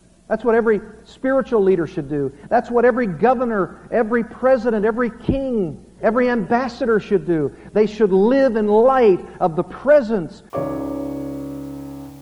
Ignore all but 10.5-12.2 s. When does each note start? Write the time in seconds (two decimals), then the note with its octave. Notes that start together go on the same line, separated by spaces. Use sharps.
10.53 C#2 C#3 D#4 C#5 D5 D6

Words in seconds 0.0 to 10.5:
That's what every spiritual leader should do. That's what every governor, every president, every king Every ambassador should do. They should live in light of the presence